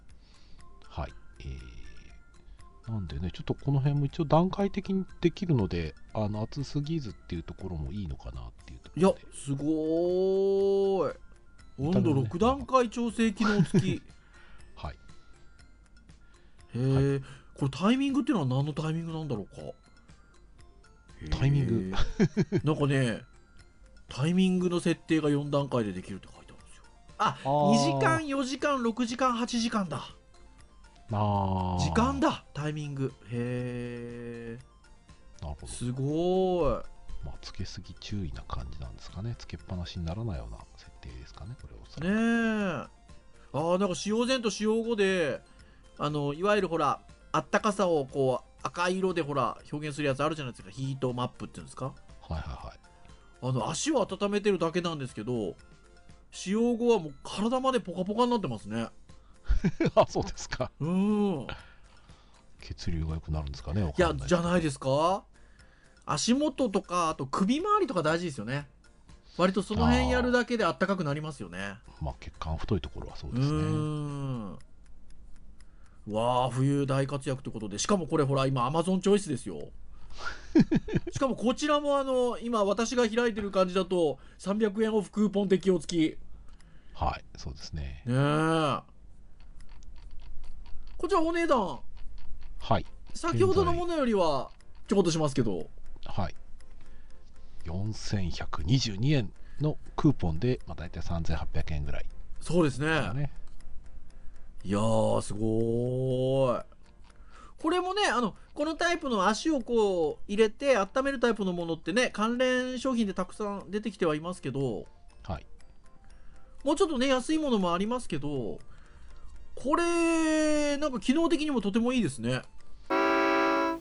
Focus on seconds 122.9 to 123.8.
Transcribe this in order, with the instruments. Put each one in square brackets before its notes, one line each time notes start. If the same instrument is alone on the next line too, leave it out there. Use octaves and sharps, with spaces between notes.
[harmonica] C#4 E4 G4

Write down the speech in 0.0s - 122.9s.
はい。えー、なんでね、ちょっとこの辺も一応段階的にできるので、あの、熱すぎずっていうところもいいのかなっていうとこいやすごーい。温度見た目もね6段階調整機能付き。はい。へえ、これタイミングっていうのは何のタイミングなんだろうか？タイミング？なんかね タイミングの設定が4段階でできるって書いてあるんですよ。ああー。2時間4時間6時間8時間だ あー。時間だタイミング。へなるほど。えすごーい。まあ、つけすぎ注意な感じなんですかね。つけっぱなしにならないような設定ですかね、これおそらくねえ。あーなんか使用前と使用後であのいわゆるほらあったかさをこう赤い色でほら表現するやつあるじゃないですか。ヒートマップっていうんですか。はいはいはい。あの足を温めてるだけなんですけど使用後はもう体までポカポカになってますねあ、そうですか。うん。い血流が良くなるんですかね。わかやじゃないですか。足元とかあと首周りとか大事ですよね。割とその辺やるだけであったかくなりますよね。まあ、血管太いところはそううですね。ーん。わあ冬大活躍ということで。しかもこれほら今アマゾンチョイスですよ。しかもこちらもあの今私が開いてる感じだと300円オフクーポン適用付き。はい、そうですね。ねえこちらお値段はい。先ほどのものよりはちょこっとしますけどはい。4122円のクーポンで、まあ、大体3800円ぐらい そうですね。いやーすごーいこれもねあのこのタイプの足をこう入れて温めるタイプのものってね関連商品でたくさん出てきてはいますけどはい。もうちょっとね安いものもありますけどこれなんか機能的にもとてもいいですね。